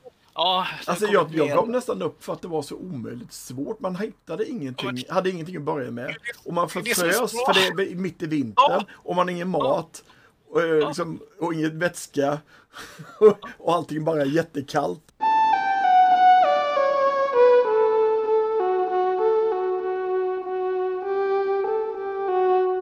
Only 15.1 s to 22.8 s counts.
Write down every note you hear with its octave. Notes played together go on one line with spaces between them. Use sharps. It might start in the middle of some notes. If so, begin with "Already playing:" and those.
A5
G5
F#5
F#5
D5
C#5
B4
A4
A4
F#4
F#4
A4
F#4
F#4
F#4
G4
A4
G4
F#4